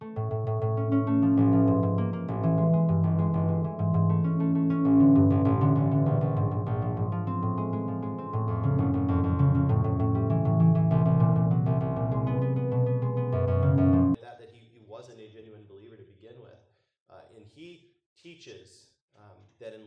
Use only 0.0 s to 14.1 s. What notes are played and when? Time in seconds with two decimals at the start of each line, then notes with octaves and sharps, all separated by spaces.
0.01 A3
0.16 A2
0.31 A2
0.47 A2
0.62 A2
0.77 C#4
0.92 C#4
1.07 A3
1.22 F3
1.37 A1
1.53 F3
1.67 G#2
1.83 G#2
1.98 A#3
2.13 A#3
2.28 A1
2.43 E3
2.58 G#3
2.73 G#3
2.89 G2
3.04 G1
3.19 G#3
3.34 G1
3.48 G#3
3.64 E3
3.79 G#2
3.94 G#2
4.09 A3
4.24 C#4
4.40 A3
4.55 A3
4.70 C#4
4.85 A1
5.00 D3
5.16 G2
5.30 A1
5.45 A1
5.61 D3
5.76 A1
5.91 D3
6.06 A#1
6.21 A#1
6.37 G#2
6.51 G#2
6.66 A#1
6.82 F3
6.97 G#2
7.12 F3
7.27 C4
7.42 A2
7.57 G#3
7.73 G#3
7.88 F3
8.02 G#3
8.18 C4
8.33 A2
8.48 F2
8.63 C#3
8.79 F#1
8.94 F#1
9.08 F2
9.24 F2
9.39 C#3
9.55 C#3
9.69 A2
9.84 A2
10.00 A2
10.15 G3
10.30 E3
10.45 A2
10.60 E3
10.75 E3
10.91 C2
11.05 C2
11.20 A#2
11.36 A#2
11.51 F#3
11.66 C2
11.81 C2
11.96 A#2
12.12 G#3
12.27 B3
12.42 B3
12.56 B3
12.72 B2
12.86 B3
13.02 G#3
13.17 B3
13.32 F#2
13.47 F#2
13.62 C#3
13.78 F#2
13.93 F3